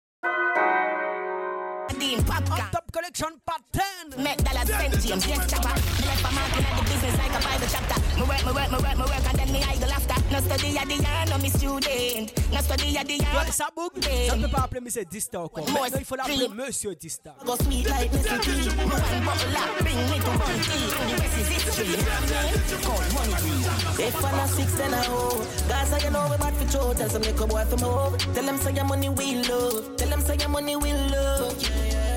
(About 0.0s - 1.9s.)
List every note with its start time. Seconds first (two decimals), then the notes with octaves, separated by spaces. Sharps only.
0.23 F4 B4 D#5
0.55 F#3 G#3 D#4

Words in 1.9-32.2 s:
On top collection part 10. Make dollars send James, yes, chopper. Left a mark in the business like a Bible chapter. Me work, me work, me work, me work, and then me idle after. No study at the year, no me student. No study at the year. Toi, ça boucle. Ça ne peut pas appeler monsieur Dysta encore. Maintenant, il faut l'appeler monsieur Dysta. Go sweet like Mississippi. Me one bottle up, bring me to one tea. The rest is history. Call money tree. If I'm a six then I hold. Guys, you know we bad for. Tell some make a boy from home. Tell them say your money we love. Tell them say your money we love.